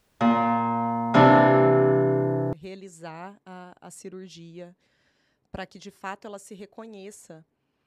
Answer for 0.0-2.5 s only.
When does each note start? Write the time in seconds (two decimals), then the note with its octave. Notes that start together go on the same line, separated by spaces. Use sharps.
0.21 A#2
1.14 C3 E3 D4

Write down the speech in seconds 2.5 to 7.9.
Realizar a, a cirurgia para que, de fato, ela se reconheça